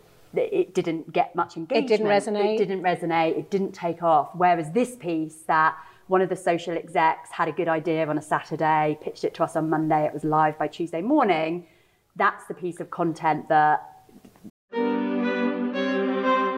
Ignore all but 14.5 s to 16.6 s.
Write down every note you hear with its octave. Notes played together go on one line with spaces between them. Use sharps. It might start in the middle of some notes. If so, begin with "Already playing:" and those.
G3 B3 D4 A#4
B4
G3 C4 C#5
C5